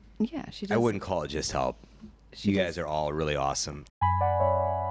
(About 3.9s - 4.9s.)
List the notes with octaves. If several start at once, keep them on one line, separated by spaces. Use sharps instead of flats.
F#2 G#5 B5
D5 F#5
F#2 C#5 E5
C#5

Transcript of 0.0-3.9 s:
Yeah, she. Does, I wouldn't call it just help. She you does- guys are all really awesome.